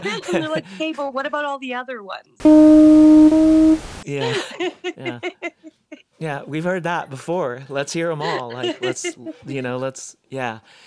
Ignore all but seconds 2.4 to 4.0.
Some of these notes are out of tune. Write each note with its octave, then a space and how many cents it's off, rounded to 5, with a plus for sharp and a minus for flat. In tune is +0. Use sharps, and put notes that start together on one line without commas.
D#4 -20
D#4 +25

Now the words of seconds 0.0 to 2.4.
and they're like, hey, but what about all the other ones?